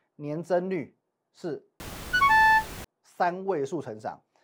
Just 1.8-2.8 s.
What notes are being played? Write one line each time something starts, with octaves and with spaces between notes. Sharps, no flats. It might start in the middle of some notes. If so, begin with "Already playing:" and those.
F#6
C#6
A5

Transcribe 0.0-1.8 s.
年增率是